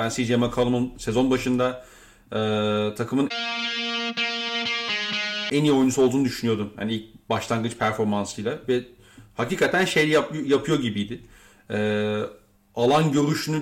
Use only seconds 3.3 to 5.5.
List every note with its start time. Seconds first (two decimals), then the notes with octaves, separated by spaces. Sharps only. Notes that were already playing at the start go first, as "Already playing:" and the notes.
Already playing: A#3
4.17 A#3
4.66 A#3
4.89 G#3
5.13 G#3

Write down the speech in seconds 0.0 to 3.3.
ben CJ McCollum'un sezon başında e, takımın